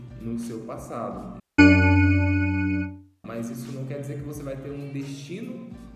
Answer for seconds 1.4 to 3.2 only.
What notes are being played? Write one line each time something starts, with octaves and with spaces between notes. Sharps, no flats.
F#2 D4 F#6 C#7 D#7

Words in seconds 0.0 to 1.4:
no seu passado,